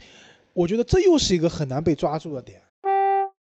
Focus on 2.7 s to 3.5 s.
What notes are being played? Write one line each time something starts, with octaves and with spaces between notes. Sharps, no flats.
G4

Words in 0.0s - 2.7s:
我觉得这又是一个很难被抓住的点。